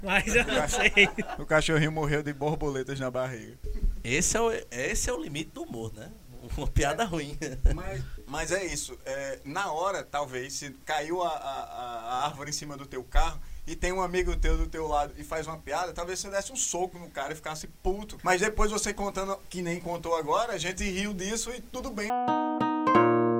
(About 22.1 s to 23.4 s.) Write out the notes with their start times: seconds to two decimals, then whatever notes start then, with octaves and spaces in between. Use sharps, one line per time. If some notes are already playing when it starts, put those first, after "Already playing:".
Already playing: B3
22.28 D#4
22.61 D#4
22.87 C5
22.95 A#2 C#5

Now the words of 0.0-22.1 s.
Mas eu não sei. O cachorrinho morreu de borboletas na barriga. Esse é o, esse é o limite do humor, né? Uma piada ruim. Mas, mas é isso. é, na hora, talvez, se caiu a, a- a árvore em cima do teu carro e tem um amigo teu do teu lado e faz uma piada, talvez você desse um soco no cara e ficasse puto. Mas depois você contando, que nem contou agora, a gente riu disso e tudo bem